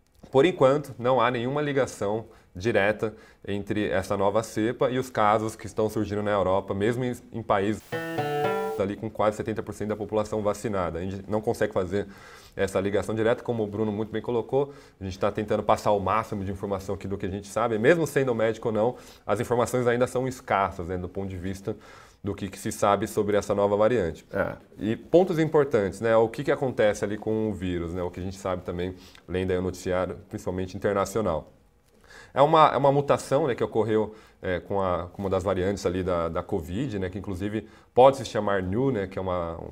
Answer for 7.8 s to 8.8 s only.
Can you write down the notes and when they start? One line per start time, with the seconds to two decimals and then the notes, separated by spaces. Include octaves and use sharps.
7.92 E3
8.18 D3
8.44 G3